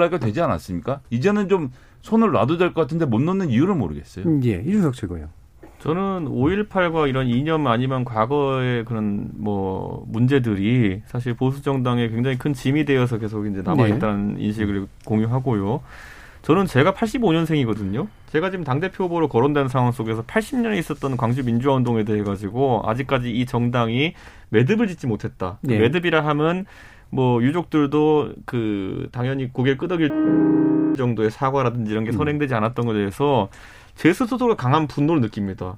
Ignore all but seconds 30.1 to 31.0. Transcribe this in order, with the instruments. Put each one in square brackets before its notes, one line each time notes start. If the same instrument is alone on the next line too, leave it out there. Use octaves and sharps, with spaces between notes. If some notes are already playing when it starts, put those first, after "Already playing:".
Already playing: [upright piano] D2 [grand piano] D#4
[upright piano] C#3 E3 G3